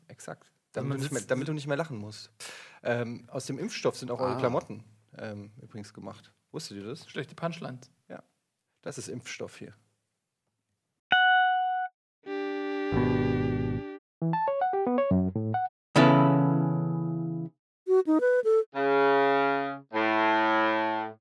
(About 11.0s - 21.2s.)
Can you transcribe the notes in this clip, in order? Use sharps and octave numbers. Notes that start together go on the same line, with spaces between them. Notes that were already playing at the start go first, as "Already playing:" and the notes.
F#5
D4 G4
G#1 B2
E3
A5
C#5
F#5
G4
B3
C#5
F#2
A2
F#5
C#3 E3 B3 C#4 E4 A4
F#4
D#4
B4
A4
C#3
A2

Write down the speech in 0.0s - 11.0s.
Exakt. man Damit, du nicht mehr, damit du nicht mehr lachen musst. Ähm, aus dem Impfstoff sind auch eure Ah. Klamotten ähm, übrigens gemacht. Wusstet ihr das? Schlechte Punchlines. Ja. Das ist Impfstoff hier.